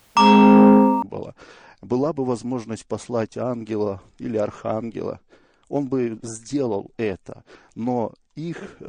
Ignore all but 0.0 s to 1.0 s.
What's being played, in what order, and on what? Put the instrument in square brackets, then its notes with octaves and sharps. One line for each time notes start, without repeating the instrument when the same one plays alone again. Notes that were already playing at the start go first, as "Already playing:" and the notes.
[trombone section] G#3 C4 [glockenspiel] A#5 D6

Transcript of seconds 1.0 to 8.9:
было. Была бы возможность послать ангела или архангела, он бы сделал это, но их